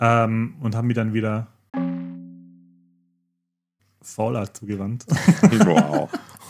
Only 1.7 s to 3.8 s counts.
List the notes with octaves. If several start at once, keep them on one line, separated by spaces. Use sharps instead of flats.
F3 C4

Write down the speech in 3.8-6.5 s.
Fallout zugewandt. wow.